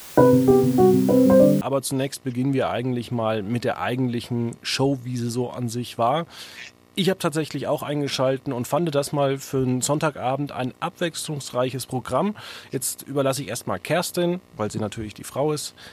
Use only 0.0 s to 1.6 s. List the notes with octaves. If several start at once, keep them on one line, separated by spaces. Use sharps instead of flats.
C3 B4
C3
B3 G4
C3
G3 F#4
C3
C4 B4
G3 C5
D3 D5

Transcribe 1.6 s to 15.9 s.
Aber zunächst beginnen wir eigentlich mal mit der eigentlichen Show, wie sie so an sich war. Ich habe tatsächlich auch eingeschalten und fand das mal für einen Sonntagabend ein abwechslungsreiches Programm. Jetzt überlasse ich erstmal Kerstin, weil sie natürlich die Frau ist,